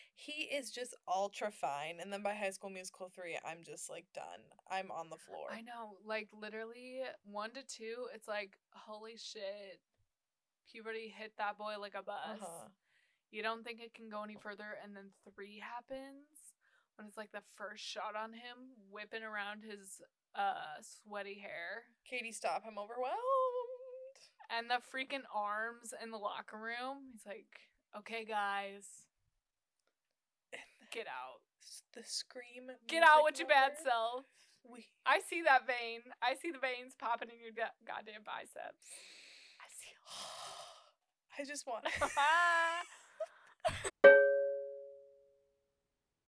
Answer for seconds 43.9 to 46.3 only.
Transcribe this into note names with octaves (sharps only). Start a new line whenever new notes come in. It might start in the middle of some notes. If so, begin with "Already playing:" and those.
G#4 C#5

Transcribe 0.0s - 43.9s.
He is just ultra fine. And then by High School Musical 3, I'm just like done. I'm on the floor. I know, like literally one to two, it's like, holy shit, puberty hit that boy like a bus. Uh-huh. You don't think it can go any further, and then three happens when it's like the first shot on him whipping around his uh sweaty hair. Katie, stop. I'm overwhelmed. And the freaking arms in the locker room. He's like, okay, guys, get out. The scream. Get out with your bad self. We. I see that vein. I see the veins popping in your da- goddamn biceps. I see I just want.